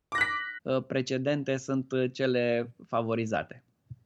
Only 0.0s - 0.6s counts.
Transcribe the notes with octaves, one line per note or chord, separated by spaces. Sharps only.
D6 F#6 A#6 B6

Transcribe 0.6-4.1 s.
precedente sunt cele favorizate.